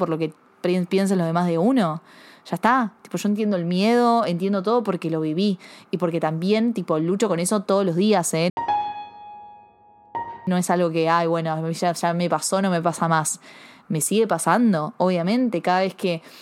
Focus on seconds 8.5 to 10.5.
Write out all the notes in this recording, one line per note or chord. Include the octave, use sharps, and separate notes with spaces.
A#5
G#5
A#5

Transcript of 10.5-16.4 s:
No es algo que, ay, bueno, ya, ya me pasó, no me pasa más. Me sigue pasando, obviamente, cada vez que